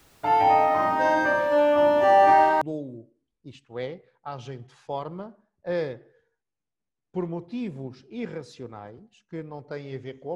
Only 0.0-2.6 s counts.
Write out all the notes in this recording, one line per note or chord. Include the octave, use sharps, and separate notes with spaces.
A4 F5 A5
G5 A#5
D#5
D#4 C6 D#6
C5
D5 A#5 D6
D4
D5 A#5 D6
G4 G5 A#5
D#4 G5 A#5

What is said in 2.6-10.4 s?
dolo, isto é, agem de forma a, por motivos irracionais, que não têm a ver com a